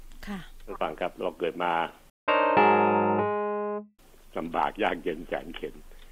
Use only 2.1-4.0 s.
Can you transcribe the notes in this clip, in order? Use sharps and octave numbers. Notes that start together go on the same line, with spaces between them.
D4 D#4 A#4 C5 C#5 A#5
G#2 F#3 G#3 G#4 A#4 A5
G#3